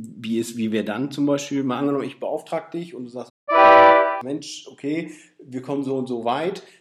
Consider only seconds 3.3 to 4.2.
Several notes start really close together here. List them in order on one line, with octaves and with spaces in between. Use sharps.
D5 E4 B4 G4